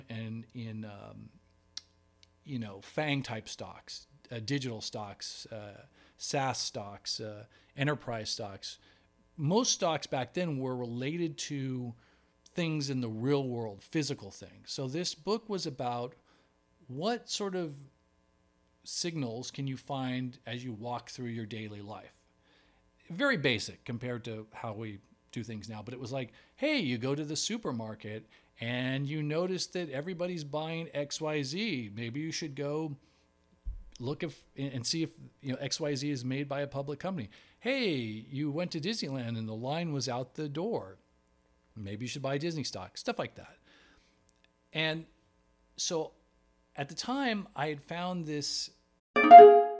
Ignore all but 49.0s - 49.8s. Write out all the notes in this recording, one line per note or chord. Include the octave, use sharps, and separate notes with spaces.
D5
D#4
F5
G#4